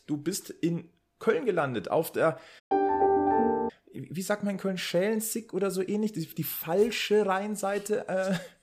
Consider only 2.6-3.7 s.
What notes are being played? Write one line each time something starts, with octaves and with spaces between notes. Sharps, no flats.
D4 G4 G5
A5
D4
G4 G5
D4
G5
A4 A5
A#3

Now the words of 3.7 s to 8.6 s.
wie sagt man in Köln, Schälensick oder so ähnlich, die, die falsche Rheinseite, äh,